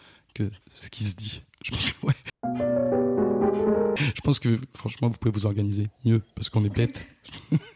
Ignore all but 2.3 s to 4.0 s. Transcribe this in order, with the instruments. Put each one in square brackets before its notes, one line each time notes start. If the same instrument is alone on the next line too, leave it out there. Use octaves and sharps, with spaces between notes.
[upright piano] B2 F5
D5
B2
C#5
B3 G4
G#3 F#4
G#3 G4
A4
G#3
A#4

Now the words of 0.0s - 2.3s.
que ce qui se dit. Je pense, que, ouais,